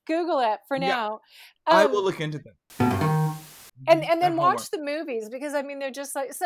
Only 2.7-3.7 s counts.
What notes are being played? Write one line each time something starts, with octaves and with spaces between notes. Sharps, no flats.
B2
G2
D#3